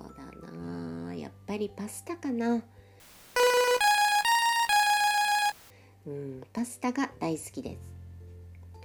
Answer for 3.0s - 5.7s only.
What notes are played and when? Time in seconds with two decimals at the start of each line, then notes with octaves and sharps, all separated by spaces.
3.36 B4
3.81 G#5
4.25 A#5
4.69 G#5